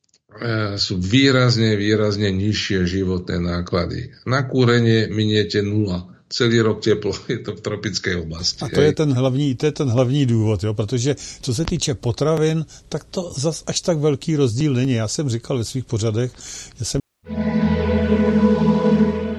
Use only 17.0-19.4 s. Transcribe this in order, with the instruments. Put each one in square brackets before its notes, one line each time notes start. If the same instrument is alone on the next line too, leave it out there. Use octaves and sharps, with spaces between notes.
[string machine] E2 G#3 A3 B4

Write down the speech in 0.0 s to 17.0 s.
sú výrazne, výrazne nižšie životné náklady. Na kúrenie miniete nula celý rok teplo, je to v tropické oblasti. A to je ten hlavní, to je ten hlavní důvod, jo, protože co se týče potravin, tak to zas až tak velký rozdíl není. Já jsem říkal ve svých pořadech, že jsem